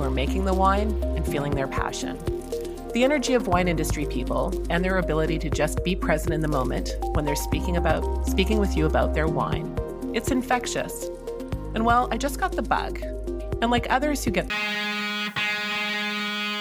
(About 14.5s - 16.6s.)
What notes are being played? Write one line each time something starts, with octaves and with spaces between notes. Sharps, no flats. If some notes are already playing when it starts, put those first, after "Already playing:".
Already playing: G#3
G#3